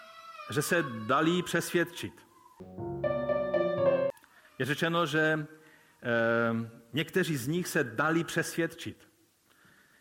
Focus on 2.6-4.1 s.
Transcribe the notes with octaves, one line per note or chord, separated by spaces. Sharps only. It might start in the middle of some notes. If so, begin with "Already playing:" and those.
Already playing: F#2
C#2
B2 D5
F#3 D5
F3 D5
C3 C#5
C5
C#5